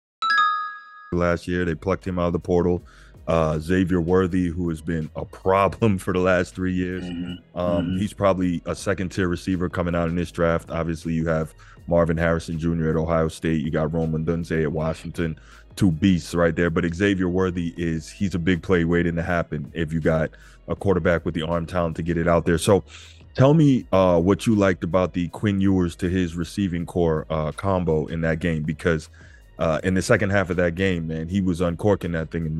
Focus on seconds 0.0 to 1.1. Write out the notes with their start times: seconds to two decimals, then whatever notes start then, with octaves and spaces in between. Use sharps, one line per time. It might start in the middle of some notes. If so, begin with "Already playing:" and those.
0.22 E6
0.30 G#6
0.38 D#6